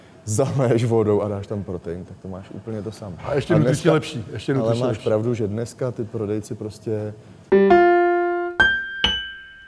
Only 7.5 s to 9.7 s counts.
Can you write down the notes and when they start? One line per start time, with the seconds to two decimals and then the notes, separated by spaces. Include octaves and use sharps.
7.52 G3
7.70 F4
8.60 G6
9.04 F#7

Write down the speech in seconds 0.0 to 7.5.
zaleješ vodou a dáš tam protein, tak to máš úplně to samé. A ještě nutričně lepší. Ještě ale máš lepší. pravdu, že dneska ty prodejci prostě